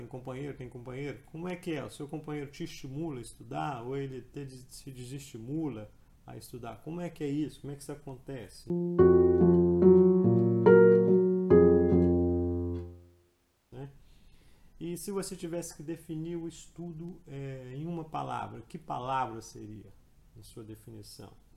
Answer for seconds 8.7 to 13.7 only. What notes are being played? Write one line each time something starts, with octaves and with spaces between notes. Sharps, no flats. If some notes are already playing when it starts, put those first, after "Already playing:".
Already playing: F3
F2 F#4
F3
F#3
A#2
F#3 A#4
F#3
F2 G#4
F2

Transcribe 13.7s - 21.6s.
né? E se você tivesse que definir o estudo é, em uma palavra, que palavra seria na sua definição,